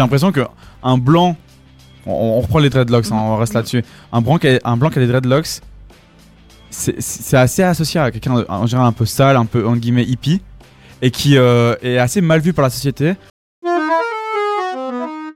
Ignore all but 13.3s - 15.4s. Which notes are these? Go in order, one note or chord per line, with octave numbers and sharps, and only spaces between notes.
F4
D#4
E4
A#4
A4
G#4
F#4
C4
B3
E4
D#4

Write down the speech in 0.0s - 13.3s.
J'ai l'impression que un blanc, on, on reprend les dreadlocks, hein, on reste Mhm. là-dessus. Un blanc, qui a, un blanc qui a des dreadlocks, c'est- c'est assez associé à quelqu'un de- en général un peu sale, un peu en guillemets hippie, et qui euh, est assez mal vu par la société.